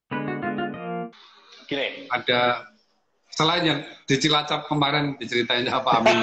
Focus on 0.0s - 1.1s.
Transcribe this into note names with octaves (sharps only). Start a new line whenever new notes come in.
D3 G#3 B3 B4
F#4
D3 G#3 B3 F4
F4
F3 A#3 D#5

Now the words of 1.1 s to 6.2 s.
Gini. Ada selain yang di Cilacap kemarin diceritain Pak Amin.